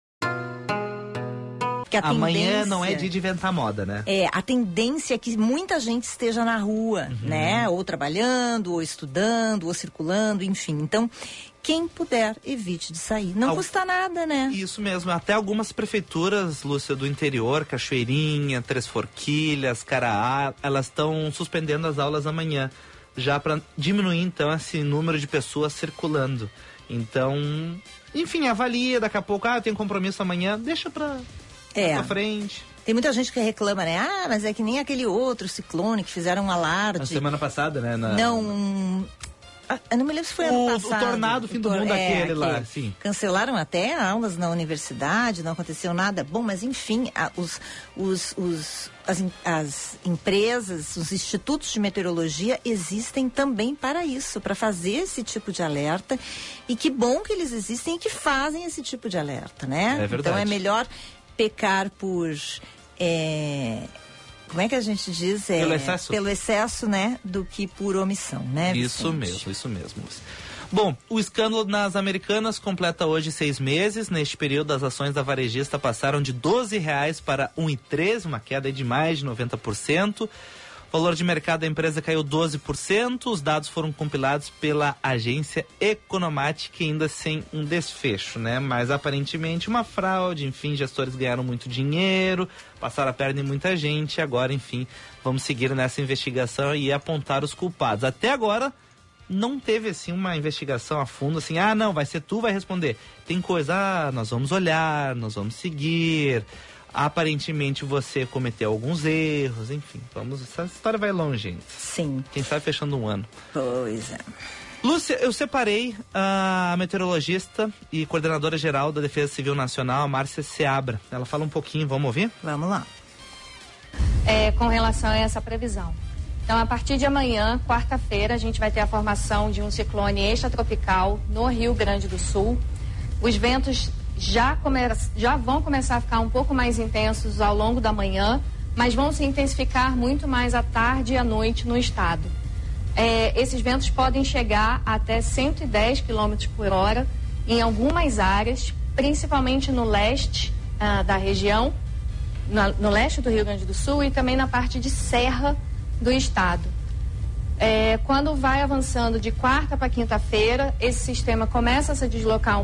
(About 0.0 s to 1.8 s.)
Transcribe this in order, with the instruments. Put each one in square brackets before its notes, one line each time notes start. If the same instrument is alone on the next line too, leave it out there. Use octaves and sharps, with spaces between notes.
[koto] B2 F4
G#3
B2
B3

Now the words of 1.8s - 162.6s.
Porque a Amanhã tendência... não é dia de inventar moda, né? É, a tendência é que muita gente esteja na rua, né? Ou trabalhando, ou estudando, ou circulando, enfim. Então, quem puder, evite de sair. Não Al- custa nada, né? Isso mesmo, até algumas prefeituras, Lúcia, do interior, Cachoeirinha, Três Forquilhas, Caraá, elas estão suspendendo as aulas amanhã, já para diminuir então esse número de pessoas circulando. Então, enfim, avalia daqui a pouco, ah, eu tenho compromisso amanhã, deixa pra, É. pra frente. Tem muita gente que reclama, né? Ah, mas é que nem aquele outro ciclone que fizeram um Na alarde. semana passada, né? na- Não. Um- ah, Eu não me lembro se foi O- ano o passado. tornado, fim do tor- mundo, é, aquele lá, sim. Cancelaram até aulas na universidade, não aconteceu nada. Bom, mas enfim, a- os, os, os, as, as empresas, os institutos de meteorologia existem também para isso, para fazer esse tipo de alerta. E que bom que eles existem e que fazem esse tipo de alerta, né? É verdade. Então é melhor pecar por. é, como é que a gente diz? É, Pelo excesso. Pelo excesso, né? Do que por omissão, né? Isso Vicente? mesmo, isso mesmo. Bom, o escândalo nas Americanas completa hoje seis meses. Neste período, as ações da varejista passaram de 12 reais para R$ 1,13, uma queda de mais de 90%. O valor de mercado da empresa caiu 12%. Os dados foram compilados pela agência Economatic, ainda sem um desfecho, né? Mas aparentemente uma fraude, enfim, gestores ganharam muito dinheiro, passaram a perna em muita gente. Agora, enfim, vamos seguir nessa investigação e apontar os culpados. Até agora, não teve assim uma investigação a fundo, assim, ah, não, vai ser tu, vai responder. Tem coisa, ah, nós vamos olhar, nós vamos seguir. Aparentemente você cometeu alguns erros, enfim, vamos, essa história vai longe, gente. Sim, Quem sabe fechando um ano. pois é. Lúcia, eu separei a meteorologista e coordenadora geral da Defesa Civil Nacional, a Márcia Seabra. Ela fala um pouquinho, vamos ouvir? Vamos lá. é, com relação a essa previsão. Então, a partir de amanhã, quarta-feira, a gente vai ter a formação de um ciclone extratropical no Rio Grande do Sul. Os ventos já, come já vão começar a ficar um pouco mais intensos ao longo da manhã, mas vão se intensificar muito mais à tarde e à noite no estado. É, esses ventos podem chegar até 110 km por hora em algumas áreas, principalmente no leste ah, da região, no leste do Rio Grande do Sul e também na parte de serra do estado. É, quando vai avançando de quarta para quinta-feira, esse sistema começa a se deslocar um